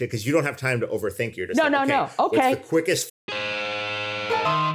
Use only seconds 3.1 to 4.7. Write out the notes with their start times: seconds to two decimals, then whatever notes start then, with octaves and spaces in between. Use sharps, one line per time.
3.29 G#4 C5
4.30 A#4 D#5 A5
4.45 D#3 E5 C6 D#6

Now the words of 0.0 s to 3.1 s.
because you don't have time to overthink. You're just No, like, no, okay, no. Okay. What's the quickest,